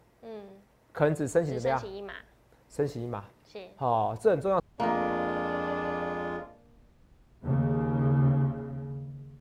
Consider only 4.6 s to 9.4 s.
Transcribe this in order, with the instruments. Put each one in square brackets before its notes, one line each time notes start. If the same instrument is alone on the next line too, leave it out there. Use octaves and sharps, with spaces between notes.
[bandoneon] F2 G#3 F4 [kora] A#3 A#4 [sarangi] D4
[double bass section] D#2 C#3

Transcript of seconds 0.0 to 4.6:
嗯，可能只升息怎么样？升息一码，升息一码，是，好，这很重要。